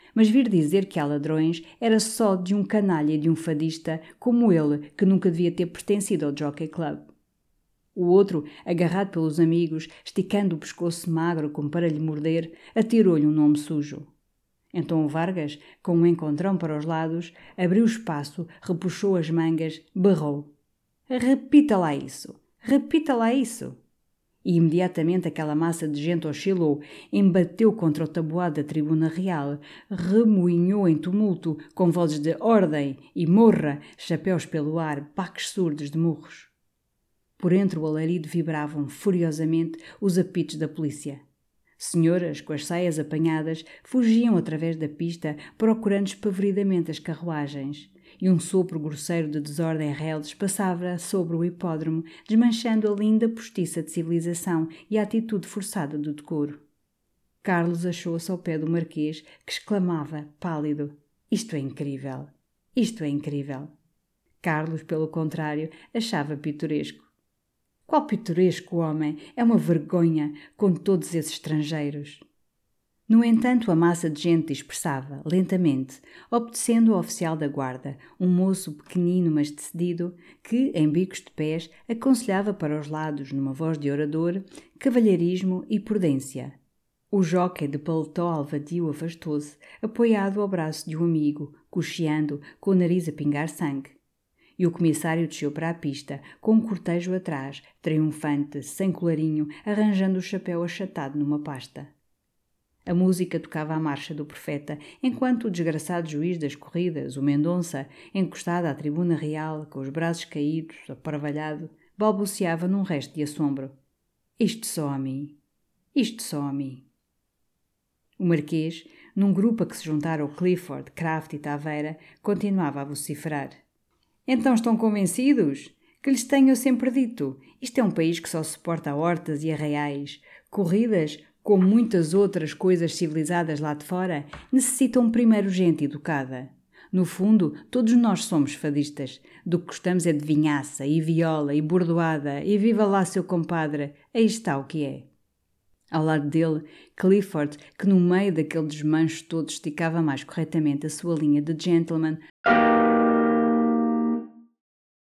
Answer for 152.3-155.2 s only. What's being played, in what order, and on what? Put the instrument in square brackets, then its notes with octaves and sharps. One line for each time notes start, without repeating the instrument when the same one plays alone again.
[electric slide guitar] A#3 D#4 F#4 G4 B4 F5